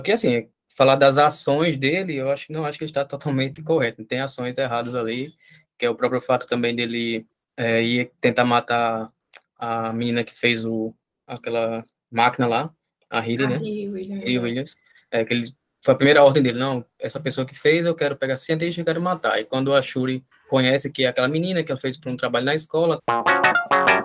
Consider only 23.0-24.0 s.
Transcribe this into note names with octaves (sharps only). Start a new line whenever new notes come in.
A#2
F3 C#4 F#4
F#3 F#4 D#5 A5
F5
C#3 F#3
F#2 G3 A#4 G#5 A5